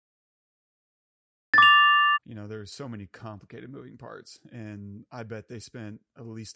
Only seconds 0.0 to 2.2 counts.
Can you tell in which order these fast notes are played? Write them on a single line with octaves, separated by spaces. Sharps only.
A6 D6 F7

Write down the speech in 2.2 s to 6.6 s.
you know, there's so many complicated moving parts, and I bet they spent at least